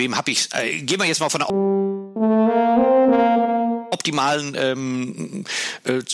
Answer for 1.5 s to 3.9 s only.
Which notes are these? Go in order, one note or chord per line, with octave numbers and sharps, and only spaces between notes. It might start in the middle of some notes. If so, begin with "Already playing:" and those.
Already playing: G3
A3
A#3
C4
A#3
A#3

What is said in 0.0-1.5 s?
wem hab ich äh, gehen wir jetzt mal von einer